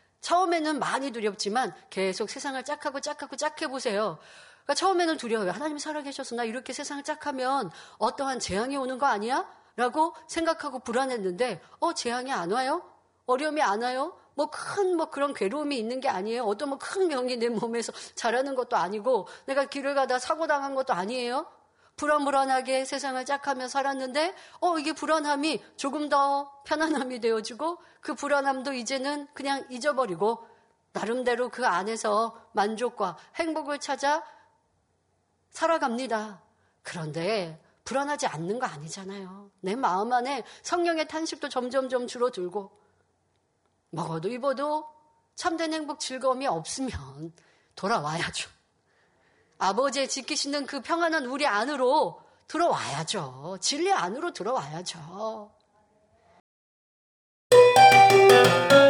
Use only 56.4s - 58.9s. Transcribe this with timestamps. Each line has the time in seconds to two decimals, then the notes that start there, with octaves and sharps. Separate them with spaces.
57.52 B4
57.76 G5
57.92 G4
58.10 G4
58.29 B3
58.44 F3
58.70 C#4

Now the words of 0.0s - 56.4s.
처음에는 많이 두렵지만 계속 세상을 짝하고 짝하고 짝해 보세요. 그러니까 처음에는 두려워요. 하나님이 살아계셔서 나 이렇게 세상을 짝하면 어떠한 재앙이 오는 거 아니야? 라고 생각하고 불안했는데, 어, 재앙이 안 와요? 어려움이 안 와요? 뭐 큰뭐 뭐 그런 괴로움이 있는 게 아니에요. 어떤 뭐 큰 병이 내 몸에서 자라는 것도 아니고 내가 길을 가다 사고 당한 것도 아니에요. 불안불안하게 세상을 짝하며 살았는데 어 이게 불안함이 조금 더 편안함이 되어지고 그 불안함도 이제는 그냥 잊어버리고 나름대로 그 안에서 만족과 행복을 찾아 살아갑니다. 그런데 불안하지 않는 거 아니잖아요. 내 마음 안에 성령의 탄식도 점점점 줄어들고 먹어도 입어도 참된 행복 즐거움이 없으면 돌아와야죠. 아버지의 지키시는 그 평안한 우리 안으로 들어와야죠. 진리 안으로 들어와야죠.